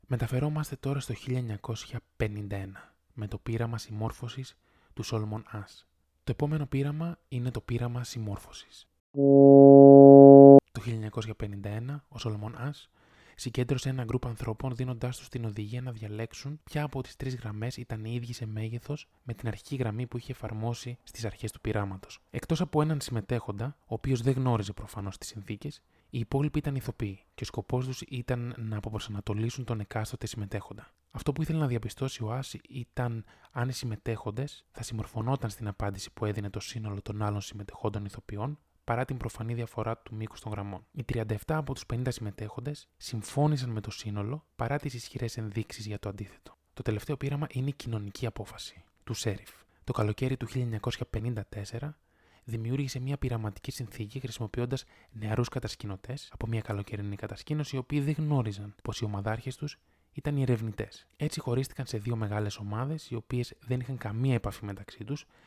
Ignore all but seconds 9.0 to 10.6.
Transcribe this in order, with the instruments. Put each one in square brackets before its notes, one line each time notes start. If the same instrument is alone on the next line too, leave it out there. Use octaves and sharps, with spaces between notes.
[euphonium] C#3